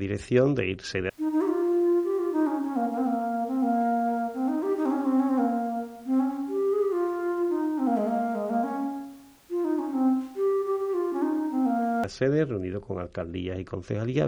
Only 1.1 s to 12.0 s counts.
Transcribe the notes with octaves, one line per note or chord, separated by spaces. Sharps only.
D#4
D#4
G4
F4
G4
F4
D#4
C#4
C#4
A#3
A#3
C4
A#3
C4
A#3
C4
D#4
G4
D#4
C4
C#4
C4
C#4
C4
A#3
C4
C#4
G4
G#4
G4
F4
D#4
C4
A#3
G#3
A#3
G#3
A#3
C#4
F4
D#4
C#4
C4
G4
G4
G4
F4
C#4
D#4
C4
A#3